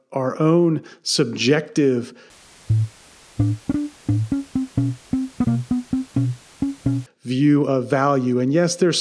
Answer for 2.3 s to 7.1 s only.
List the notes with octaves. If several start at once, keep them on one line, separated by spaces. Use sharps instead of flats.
A2
A2 D4
C#4
D4
A2 D4
C#4
C4
B2 C#4
C4
B3
B2 A#3
B3
C4
B2 C#4
C#4
B2 C#4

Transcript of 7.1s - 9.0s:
view of value. And yes, there's